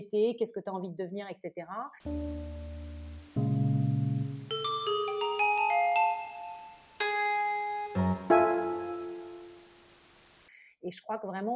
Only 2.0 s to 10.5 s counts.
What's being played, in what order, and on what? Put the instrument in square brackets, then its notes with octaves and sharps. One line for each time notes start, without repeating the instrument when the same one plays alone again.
[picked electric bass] D#2 D4
A#2 C#3 G#3
[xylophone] A4
D6
G#4
G5
A#5
G#5
A5
F5
A5
[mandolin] G#4
[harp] F#2 A#5
[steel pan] F4 A4 E5 G#5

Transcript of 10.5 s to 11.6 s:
Et je crois que vraiment